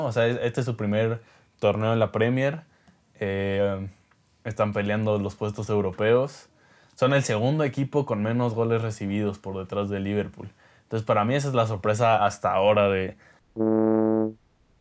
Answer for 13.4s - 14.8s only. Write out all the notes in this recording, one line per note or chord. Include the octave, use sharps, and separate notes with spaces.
A2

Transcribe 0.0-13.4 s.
O sea, este es su primer torneo en la Premier. Eh, están peleando los puestos europeos. Son el segundo equipo con menos goles recibidos por detrás de Liverpool. Entonces, para mí esa es la sorpresa hasta ahora de,